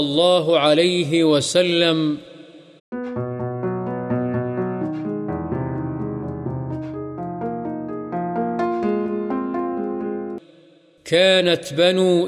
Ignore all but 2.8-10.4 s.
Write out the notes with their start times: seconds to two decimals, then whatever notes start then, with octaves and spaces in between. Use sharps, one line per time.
2.92 B3
3.16 B2
3.39 B2
3.63 F#3
3.86 B3
4.10 B2
4.34 B2
4.57 F#3
4.81 D#3
5.05 G#3
5.28 E2
5.52 C3
5.75 D#3
5.99 G#3
6.23 E2
6.46 C3
6.70 D#4
6.94 G#4
7.18 F3
7.41 A#3
7.65 D#4
7.88 G#4
8.12 F3
8.36 A#3
8.59 F4
8.83 G#3
9.06 G#3
9.30 C4
9.54 F4
9.77 G#3
10.01 G#3